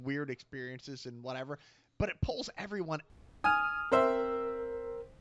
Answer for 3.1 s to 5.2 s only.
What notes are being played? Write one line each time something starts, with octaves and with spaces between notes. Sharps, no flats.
G#5 D#6 F6
C4 A#4 C5 E5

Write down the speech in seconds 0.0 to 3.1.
weird experiences and whatever, but it pulls everyone